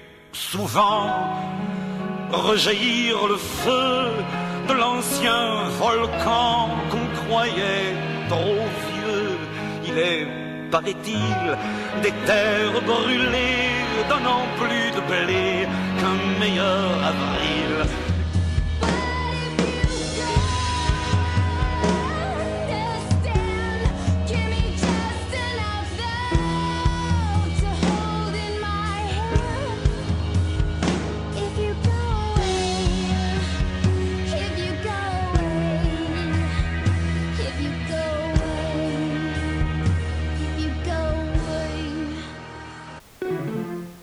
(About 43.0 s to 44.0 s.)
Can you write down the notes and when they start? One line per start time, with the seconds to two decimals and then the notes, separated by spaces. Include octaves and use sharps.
43.22 F#4
43.30 E3
43.39 C#3
43.47 A3
43.56 F3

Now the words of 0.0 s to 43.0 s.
souvent rejaillir le feu de l'ancien volcan qu'on croyait trop vieux. Il est, paraît-il, des terres brûlées, donnant plus de blé qu'un meilleur avril.